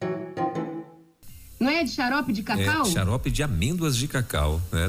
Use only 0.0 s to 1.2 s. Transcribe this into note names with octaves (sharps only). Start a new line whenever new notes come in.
E3 F#3
D#3 F3
D3 E3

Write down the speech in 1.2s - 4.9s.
Não é de xarope de cacau? É, xarope de amêndoas de cacau, né?